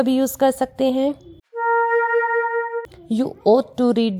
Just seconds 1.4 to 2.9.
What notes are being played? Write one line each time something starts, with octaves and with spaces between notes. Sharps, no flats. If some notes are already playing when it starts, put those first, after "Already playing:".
A#4